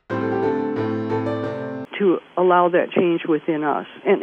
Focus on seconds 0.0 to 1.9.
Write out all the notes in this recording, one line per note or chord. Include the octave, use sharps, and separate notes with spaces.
A2 G3 C4 C5
A4
G4
D3 A3 C4 A4
A2 A3 C4
A2 A3 C4 A4
D5
C3 A3 C4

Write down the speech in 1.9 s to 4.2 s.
to allow that change within us. And,